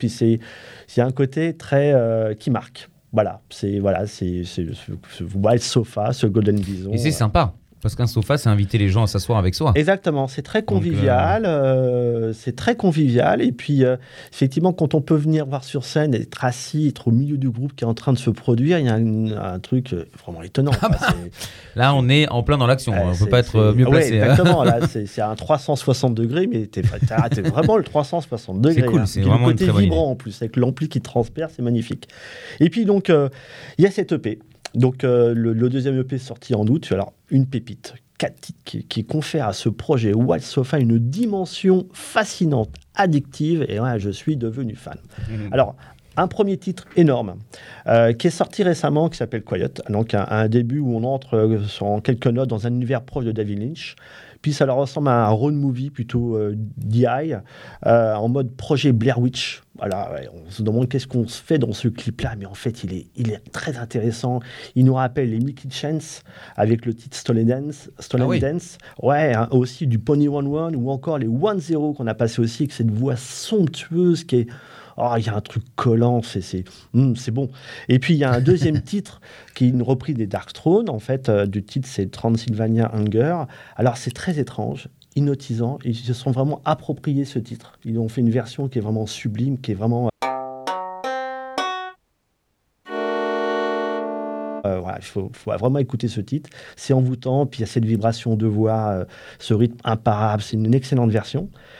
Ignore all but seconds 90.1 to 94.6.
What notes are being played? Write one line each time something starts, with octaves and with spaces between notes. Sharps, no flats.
C3
F#3
C4
F#4
A3 D4 F#4 A#4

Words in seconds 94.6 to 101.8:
euh, voilà, il faut, faut vraiment écouter ce titre. C'est envoûtant, puis il y a cette vibration de voix, euh, ce rythme imparable. C'est une excellente version.